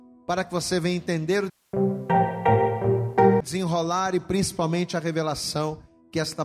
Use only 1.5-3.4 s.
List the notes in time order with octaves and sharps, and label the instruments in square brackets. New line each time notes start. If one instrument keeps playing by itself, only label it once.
[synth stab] C3 G3
F3 G4 A#4
A2
A2 F3 G4 A#4
A#2 G3
A#2 G3 G4 A#4